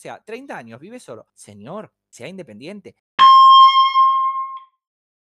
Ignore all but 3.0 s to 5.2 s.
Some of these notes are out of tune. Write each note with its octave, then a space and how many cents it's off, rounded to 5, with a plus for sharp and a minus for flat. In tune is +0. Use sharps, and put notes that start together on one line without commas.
C6 +30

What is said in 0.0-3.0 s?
O sea, 30 años, vive solo. Señor, sea independiente.